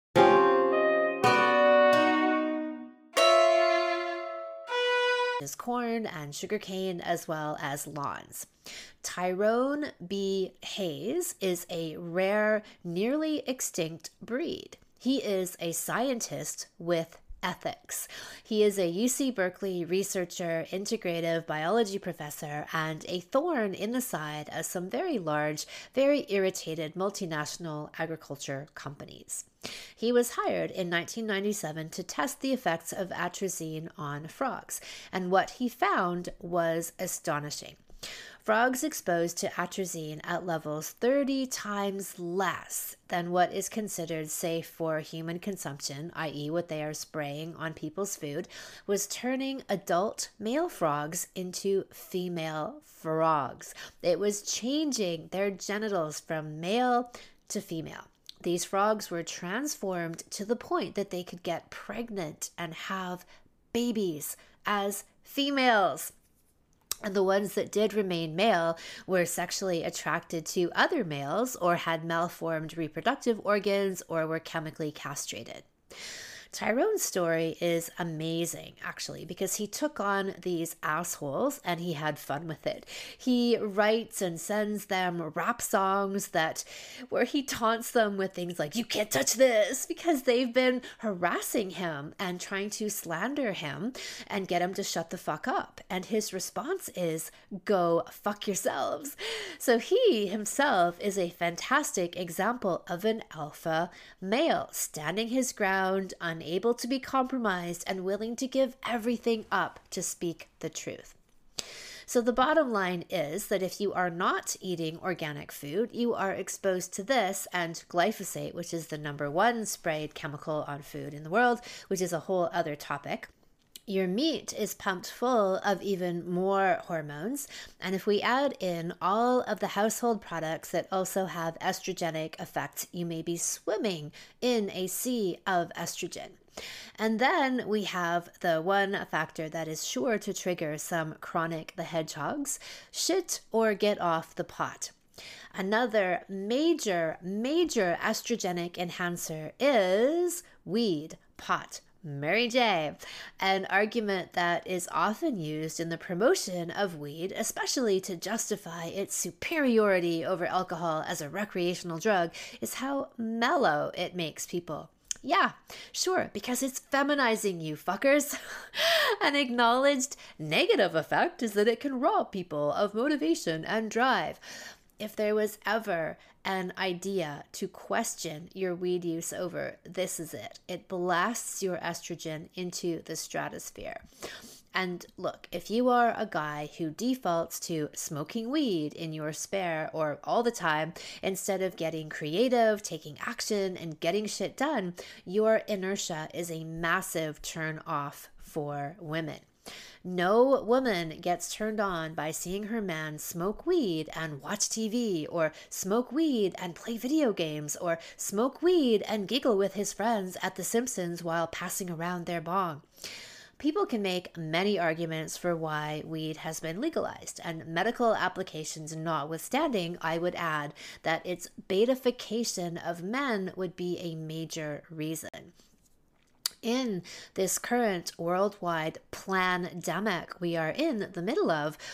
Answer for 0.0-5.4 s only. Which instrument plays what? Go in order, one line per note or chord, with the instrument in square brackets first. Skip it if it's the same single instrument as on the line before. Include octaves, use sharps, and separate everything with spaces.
[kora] F3 C#4 G4 [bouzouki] C4
[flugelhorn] D#5
[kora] B3 [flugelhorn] F#4 [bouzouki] A4 D5
[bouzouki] D#4
[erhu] F4 [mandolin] C#5 E5
[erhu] B4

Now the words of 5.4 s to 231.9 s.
as corn and sugarcane, as well as lawns. Tyrone B. Hayes is a rare, nearly extinct breed. He is a scientist with ethics. He is a UC Berkeley researcher, integrative biology professor, and a thorn in the side of some very large, very irritated multinational agriculture companies. He was hired in 1997 to test the effects of atrazine on frogs, and what he found was astonishing. Frogs exposed to atrazine at levels 30 times less than what is considered safe for human consumption, i.e., what they are spraying on people's food, was turning adult male frogs into female frogs. It was changing their genitals from male to female. These frogs were transformed to the point that they could get pregnant and have babies as females. And the ones that did remain male were sexually attracted to other males or had malformed reproductive organs or were chemically castrated. Tyrone's story is amazing, actually, because he took on these assholes and he had fun with it. He writes and sends them rap songs that where he taunts them with things like, You can't touch this, because they've been harassing him and trying to slander him and get him to shut the fuck up. And his response is, Go fuck yourselves. So he himself is a fantastic example of an alpha male standing his ground, unable to be compromised, and willing to give everything up to speak the truth. So, the bottom line is that if you are not eating organic food, you are exposed to this and glyphosate, which is the number one sprayed chemical on food in the world, which is a whole other topic your meat is pumped full of even more hormones. And if we add in all of the household products that also have estrogenic effects, you may be swimming in a sea of estrogen. And then we have the one factor that is sure to trigger some chronic the hedgehogs shit or get off the pot. Another major, major estrogenic enhancer is weed, pot, Mary J, an argument that is often used in the promotion of weed, especially to justify its superiority over alcohol as a recreational drug, is how mellow it makes people. Yeah, sure, because it's feminizing you, fuckers. An acknowledged negative effect is that it can rob people of motivation and drive if there was ever an idea to question your weed use over, this is it. It blasts your estrogen into the stratosphere. And look, if you are a guy who defaults to smoking weed in your spare or all the time, instead of getting creative, taking action, and getting shit done, your inertia is a massive turn off for women. No woman gets turned on by seeing her man smoke weed and watch TV, or smoke weed and play video games, or smoke weed and giggle with his friends at The Simpsons while passing around their bong. People can make many arguments for why weed has been legalized, and medical applications notwithstanding, I would add that its betification of men would be a major reason in this current worldwide pandemic we are in the middle of,